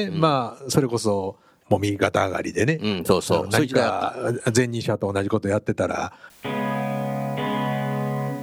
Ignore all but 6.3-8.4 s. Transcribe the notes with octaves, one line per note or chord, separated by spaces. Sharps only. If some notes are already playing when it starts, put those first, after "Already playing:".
C#3 G#3 B3
C#3 G#3 B3